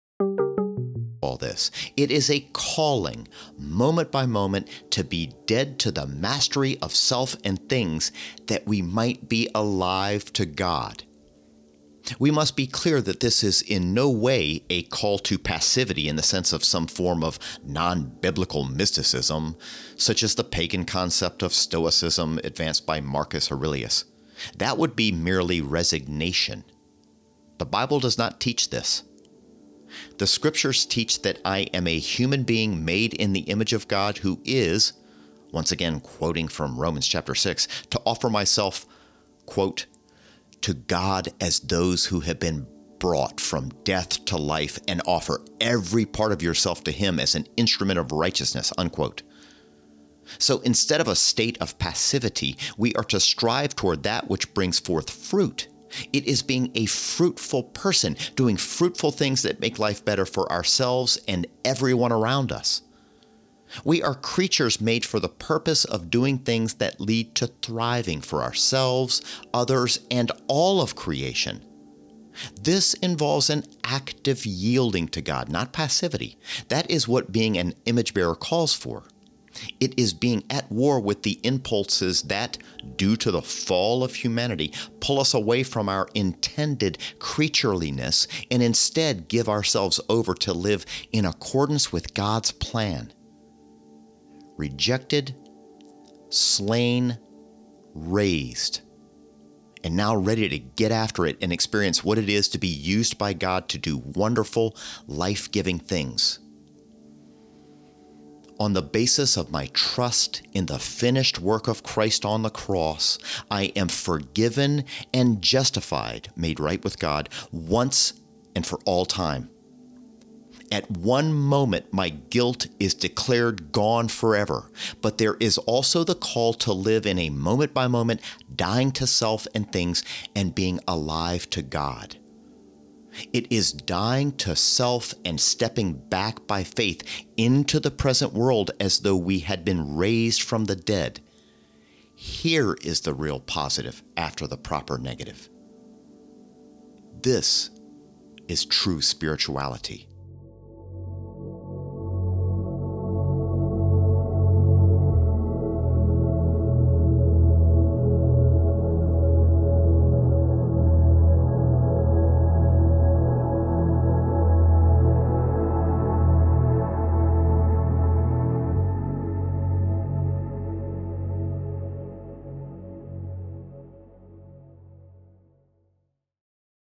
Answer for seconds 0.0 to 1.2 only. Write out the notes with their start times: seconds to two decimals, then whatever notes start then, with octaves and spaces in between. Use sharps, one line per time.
0.20 G3 G4
0.38 C#3 G4 A#4
0.58 G3 G#4
0.77 B2
0.95 A#2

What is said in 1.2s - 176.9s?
all this? It is a calling, moment by moment, to be dead to the mastery of self and things that we might be alive to God. We must be clear that this is in no way a call to passivity in the sense of some form of non biblical mysticism, such as the pagan concept of Stoicism advanced by Marcus Aurelius. That would be merely resignation. The Bible does not teach this. The scriptures teach that I am a human being made in the image of God who is, once again quoting from Romans chapter 6, to offer myself, quote, to God as those who have been brought from death to life and offer every part of yourself to Him as an instrument of righteousness, unquote. So instead of a state of passivity, we are to strive toward that which brings forth fruit it is being a fruitful person, doing fruitful things that make life better for ourselves and everyone around us. We are creatures made for the purpose of doing things that lead to thriving for ourselves, others, and all of creation. This involves an active yielding to God, not passivity. That is what being an image bearer calls for. It is being at war with the impulses that, due to the fall of humanity, pull us away from our intended creatureliness and instead give ourselves over to live in accordance with God's plan. Rejected, slain, raised, and now ready to get after it and experience what it is to be used by God to do wonderful, life giving things on the basis of my trust in the finished work of Christ on the cross, I am forgiven and justified, made right with God, once and for all time. At one moment, my guilt is declared gone forever, but there is also the call to live in a moment by moment, dying to self and things and being alive to God. It is dying to self and stepping back by faith into the present world as though we had been raised from the dead. Here is the real positive after the proper negative. This is true spirituality.